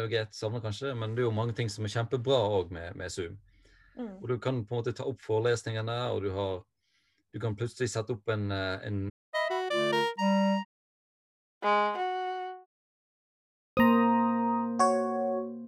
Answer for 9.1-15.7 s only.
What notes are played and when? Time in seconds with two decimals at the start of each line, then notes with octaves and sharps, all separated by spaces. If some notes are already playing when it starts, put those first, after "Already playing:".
9.34 D#5 E5 B5
9.50 F#4
9.71 D3 A3 F4 D5
9.93 A#4
10.18 G3 A#5
11.63 G#3
11.97 F#4
13.77 A#3 C5 A#5 D#6
14.79 F#4 C#5